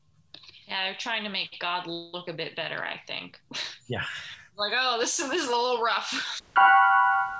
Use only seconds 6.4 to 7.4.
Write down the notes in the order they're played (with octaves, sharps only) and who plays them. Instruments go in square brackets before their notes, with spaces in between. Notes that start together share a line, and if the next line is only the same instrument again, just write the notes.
[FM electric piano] G5 B5 C#6 F6 F#6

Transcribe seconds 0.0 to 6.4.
Yeah, they're trying to make God look a bit better, I think. yeah like, oh, this, this is a little rough.